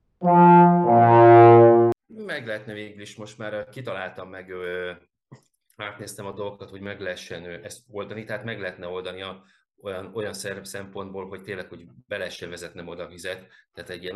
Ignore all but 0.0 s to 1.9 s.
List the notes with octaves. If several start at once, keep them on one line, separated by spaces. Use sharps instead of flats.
F3
A#2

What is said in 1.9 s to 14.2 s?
Meg lehetne végül is, most már kitaláltam meg, átnéztem a dolgokat, hogy meg lehessen ezt oldani, tehát meg lehetne oldani a, olyan, olyan szerep szempontból, hogy tényleg, hogy be lehessen vezetnem oda vizet, tehát egy ilyen